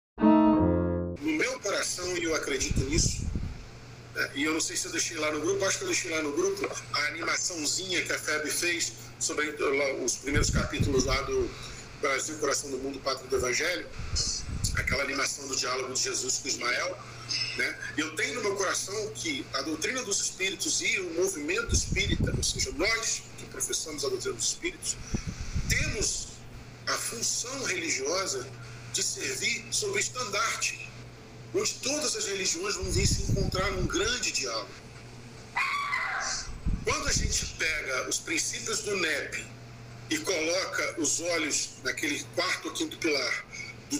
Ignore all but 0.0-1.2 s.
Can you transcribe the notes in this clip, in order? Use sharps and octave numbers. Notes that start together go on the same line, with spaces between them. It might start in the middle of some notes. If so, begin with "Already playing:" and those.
A3 D#4
F2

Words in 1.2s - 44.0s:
no meu coração, e eu acredito nisso, né, e eu não sei se eu deixei lá no grupo, acho que eu deixei lá no grupo a animaçãozinha que a FEB fez sobre os primeiros capítulos lá do Brasil, Coração do Mundo, Pátria do Evangelho, aquela animação do diálogo de Jesus com Ismael, né? Eu tenho no meu coração que a doutrina dos espíritos e o movimento espírita, ou seja, nós que professamos a doutrina dos espíritos, temos a função religiosa de servir sob estandarte, onde todas as religiões vão vir se encontrar num grande diálogo. Quando a gente pega os princípios do NEP e coloca os olhos naquele quarto ou quinto pilar do